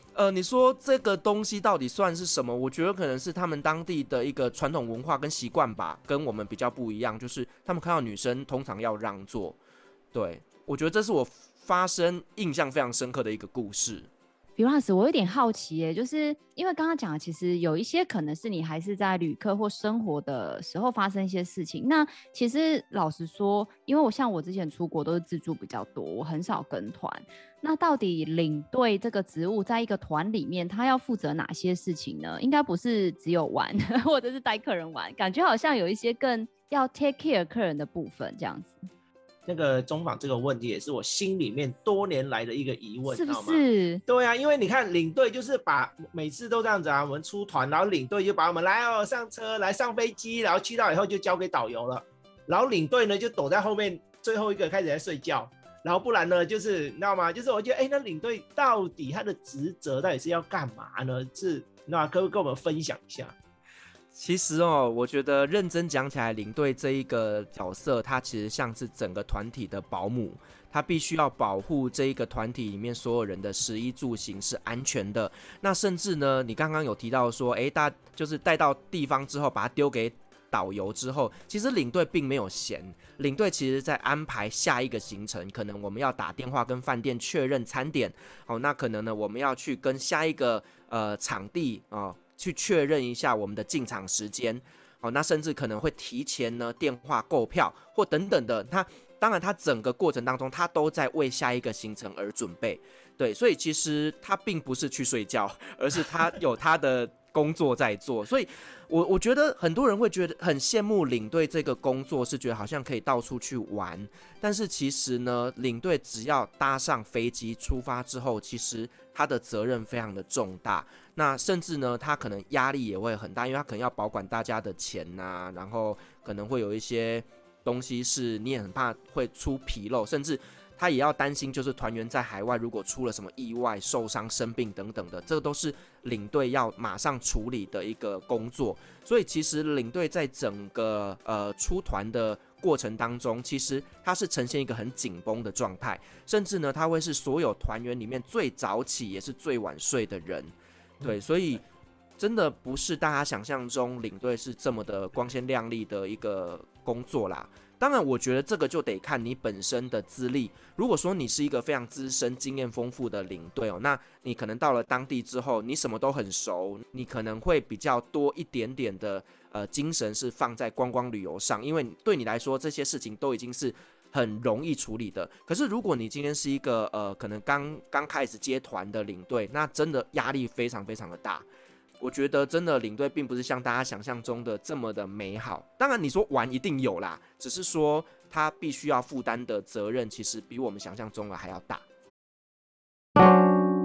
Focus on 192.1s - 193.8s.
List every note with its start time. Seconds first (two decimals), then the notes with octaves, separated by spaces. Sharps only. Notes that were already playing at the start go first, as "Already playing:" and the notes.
193.16 D4
193.19 F#3
193.22 C#4
193.25 C5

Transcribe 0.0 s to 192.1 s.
呃，你说这个东西到底算是什么？我觉得可能是他们当地的一个传统文化跟习惯吧，跟我们比较不一样，就是他们看到女生通常要让座。对，我觉得这是我发生印象非常深刻的一个故事。Firas，我有点好奇耶，就是因为刚刚讲的，其实有一些可能是你还是在旅客或生活的时候发生一些事情。那其实老实说，因为我像我之前出国都是自助比较多，我很少跟团。那到底领队这个职务，在一个团里面，他要负责哪些事情呢？应该不是只有玩， 或者是带客人玩，感觉好像有一些更要 take care 客人的部分这样子。那个中访这个问题也是我心里面多年来的一个疑问，是不是？对啊，因为你看领队就是把每次都这样子啊，我们出团，然后领队就把我们来哦上车，来上飞机，然后去到以后就交给导游了，然后领队呢就躲在后面，最后一个开始在睡觉，然后不然呢就是你知道吗？就是我觉得哎，那领队到底他的职责到底是要干嘛呢？是那可不可以跟我们分享一下？其实哦，我觉得认真讲起来，领队这一个角色，他其实像是整个团体的保姆，他必须要保护这一个团体里面所有人的食衣住行是安全的。那甚至呢，你刚刚有提到说，诶，大就是带到地方之后，把它丢给导游之后，其实领队并没有闲，领队其实在安排下一个行程，可能我们要打电话跟饭店确认餐点，好，那可能呢，我们要去跟下一个呃场地啊。哦去确认一下我们的进场时间，哦，那甚至可能会提前呢电话购票或等等的。他当然，他整个过程当中，他都在为下一个行程而准备。对，所以其实他并不是去睡觉，而是他有他的。工作在做，所以我我觉得很多人会觉得很羡慕领队这个工作，是觉得好像可以到处去玩。但是其实呢，领队只要搭上飞机出发之后，其实他的责任非常的重大。那甚至呢，他可能压力也会很大，因为他可能要保管大家的钱呐、然后可能会有一些东西是你也很怕会出纰漏，甚至。他也要担心，就是团员在海外如果出了什么意外、受伤、生病等等的，这个都是领队要马上处理的一个工作。所以其实领队在整个呃出团的过程当中，其实他是呈现一个很紧绷的状态，甚至呢，他会是所有团员里面最早起也是最晚睡的人。对，所以真的不是大家想象中领队是这么的光鲜亮丽的一个工作啦。当然，我觉得这个就得看你本身的资历。如果说你是一个非常资深、经验丰富的领队哦，那你可能到了当地之后，你什么都很熟，你可能会比较多一点点的呃精神是放在观光旅游上，因为对你来说这些事情都已经是很容易处理的。可是如果你今天是一个呃可能刚刚开始接团的领队，那真的压力非常非常的大。我觉得真的领队并不是像大家想象中的这么的美好。当然，你说玩一定有啦，只是说他必须要负担的责任，其实比我们想象中的还要大。